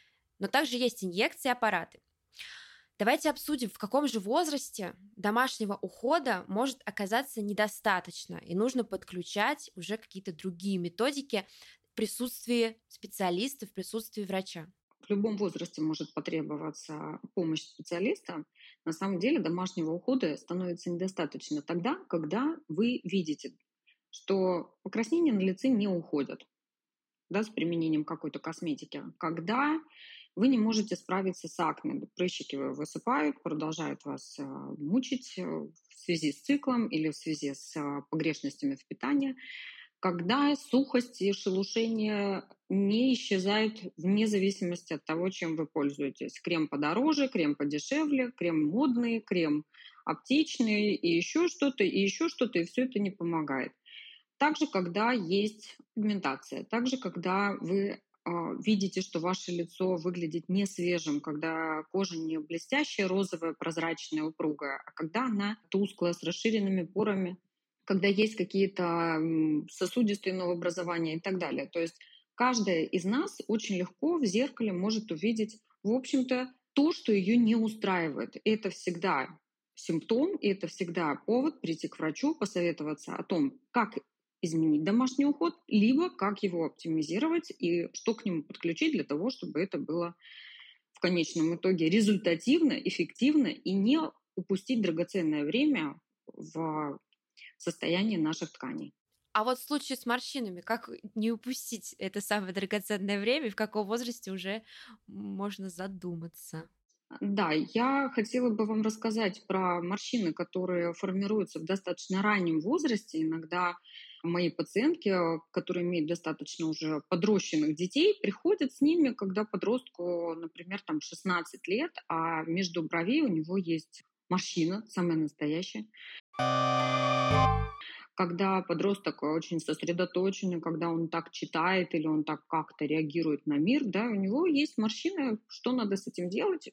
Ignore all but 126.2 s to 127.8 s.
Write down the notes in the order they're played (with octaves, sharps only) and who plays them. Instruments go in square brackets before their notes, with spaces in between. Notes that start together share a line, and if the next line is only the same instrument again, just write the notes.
[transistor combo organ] C3 D5 D#5 [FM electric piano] F#5 [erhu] D6
[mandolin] D4
[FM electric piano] G#1 [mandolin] A4 G5 C6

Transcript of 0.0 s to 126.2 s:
Но также есть инъекции, аппараты. Давайте обсудим, в каком же возрасте домашнего ухода может оказаться недостаточно, и нужно подключать уже какие-то другие методики в присутствии специалиста, в присутствии врача в любом возрасте может потребоваться помощь специалиста, на самом деле домашнего ухода становится недостаточно тогда, когда вы видите, что покраснения на лице не уходят да, с применением какой-то косметики, когда вы не можете справиться с акне, прыщики высыпают, продолжают вас э, мучить э, в связи с циклом или в связи с э, погрешностями в питании, когда сухость и шелушение не исчезают вне зависимости от того, чем вы пользуетесь. Крем подороже, крем подешевле, крем модный, крем аптечный и еще что-то, и еще что-то, и все это не помогает. Также, когда есть пигментация, также, когда вы э, видите, что ваше лицо выглядит не свежим, когда кожа не блестящая, розовая, прозрачная, упругая, а когда она тусклая, с расширенными порами, когда есть какие-то сосудистые новообразования и так далее. То есть каждая из нас очень легко в зеркале может увидеть, в общем-то, то, что ее не устраивает. И это всегда симптом, и это всегда повод прийти к врачу, посоветоваться о том, как изменить домашний уход, либо как его оптимизировать и что к нему подключить для того, чтобы это было в конечном итоге результативно, эффективно и не упустить драгоценное время в состоянии наших тканей. А вот в случае с морщинами, как не упустить это самое драгоценное время, в каком возрасте уже можно задуматься? Да, я хотела бы вам рассказать про морщины, которые формируются в достаточно раннем возрасте. Иногда мои пациентки, которые имеют достаточно уже подрощенных детей, приходят с ними, когда подростку, например, там 16 лет, а между бровей у него есть морщина, самая настоящая.